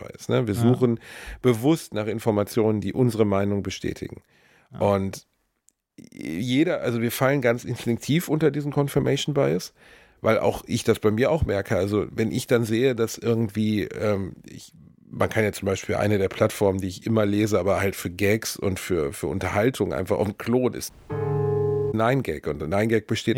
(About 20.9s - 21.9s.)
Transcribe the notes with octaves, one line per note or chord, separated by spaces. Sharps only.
G#2 D3 G#4 A4